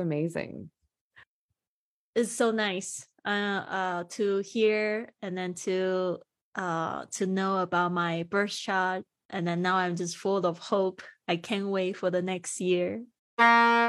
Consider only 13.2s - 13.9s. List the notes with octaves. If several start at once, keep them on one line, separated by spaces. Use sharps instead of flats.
A#3